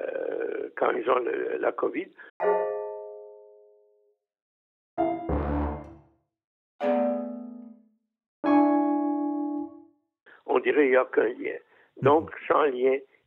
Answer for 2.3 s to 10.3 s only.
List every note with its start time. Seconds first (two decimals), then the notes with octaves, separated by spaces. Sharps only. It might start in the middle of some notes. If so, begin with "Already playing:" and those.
2.40 G#4 C5 D#5 F5 A5
4.97 E4 F5
5.29 D2
6.81 A3 B3 G#4 D5 F#5
8.44 D4 E4 G#5 C#6